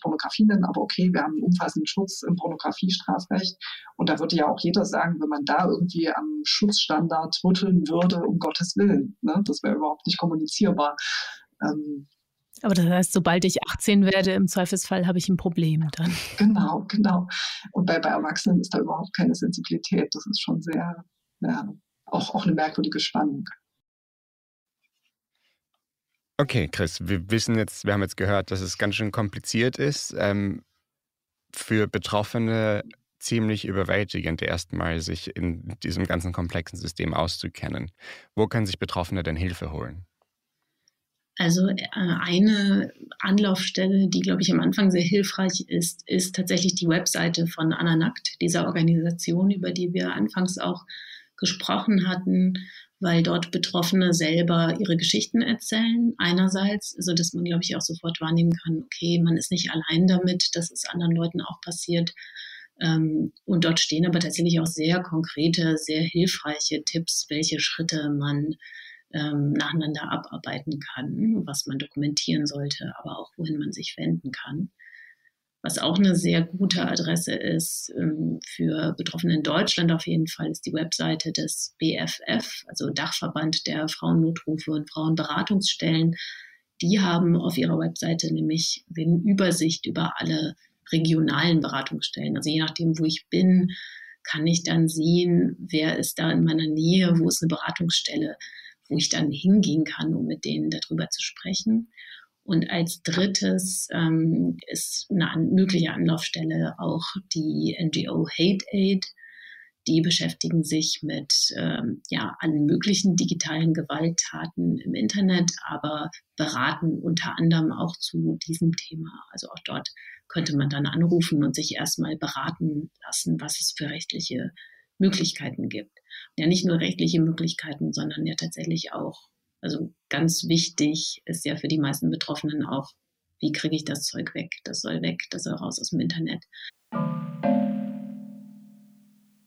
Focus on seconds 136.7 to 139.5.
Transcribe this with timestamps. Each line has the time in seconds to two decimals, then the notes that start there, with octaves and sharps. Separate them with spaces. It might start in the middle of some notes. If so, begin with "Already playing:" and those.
136.92 D3 E3 G3 A#3
137.43 G#3 B3 C4 C#5 D5 F5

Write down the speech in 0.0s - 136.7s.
Pornografie nennen, aber okay, wir haben einen umfassenden Schutz im Pornografiestrafrecht. Und da würde ja auch jeder sagen, wenn man da irgendwie am Schutzstandard rütteln würde, um Gottes Willen. Ne? Das wäre überhaupt nicht kommunizierbar. Ähm, aber das heißt, sobald ich 18 werde, im Zweifelsfall habe ich ein Problem dann. Genau, genau. Und bei, bei Erwachsenen ist da überhaupt keine Sensibilität. Das ist schon sehr, ja, auch, auch eine merkwürdige Spannung. Okay, Chris, wir wissen jetzt, wir haben jetzt gehört, dass es ganz schön kompliziert ist. Ähm, für Betroffene ziemlich überwältigend, erstmal sich in diesem ganzen komplexen System auszukennen. Wo können sich Betroffene denn Hilfe holen? Also äh, eine Anlaufstelle, die, glaube ich, am Anfang sehr hilfreich ist, ist tatsächlich die Webseite von Anna Nackt, dieser Organisation, über die wir anfangs auch gesprochen hatten, weil dort Betroffene selber ihre Geschichten erzählen. Einerseits, so dass man, glaube ich, auch sofort wahrnehmen kann, okay, man ist nicht allein damit, dass es anderen Leuten auch passiert. Ähm, und dort stehen aber tatsächlich auch sehr konkrete, sehr hilfreiche Tipps, welche Schritte man ähm, nacheinander abarbeiten kann, was man dokumentieren sollte, aber auch wohin man sich wenden kann. Was auch eine sehr gute Adresse ist ähm, für Betroffene in Deutschland auf jeden Fall, ist die Webseite des BFF, also Dachverband der Frauennotrufe und Frauenberatungsstellen. Die haben auf ihrer Webseite nämlich eine Übersicht über alle regionalen Beratungsstellen. Also je nachdem, wo ich bin, kann ich dann sehen, wer ist da in meiner Nähe, wo ist eine Beratungsstelle, wo ich dann hingehen kann, um mit denen darüber zu sprechen. Und als drittes ähm, ist eine mögliche Anlaufstelle auch die NGO Hate Aid. Die beschäftigen sich mit ähm, ja, allen möglichen digitalen Gewalttaten im Internet, aber beraten unter anderem auch zu diesem Thema. Also auch dort könnte man dann anrufen und sich erstmal beraten lassen, was es für rechtliche Möglichkeiten gibt. Ja, nicht nur rechtliche Möglichkeiten, sondern ja tatsächlich auch also ganz wichtig ist ja für die meisten Betroffenen auch, wie kriege ich das Zeug weg? Das soll weg, das soll raus aus dem Internet.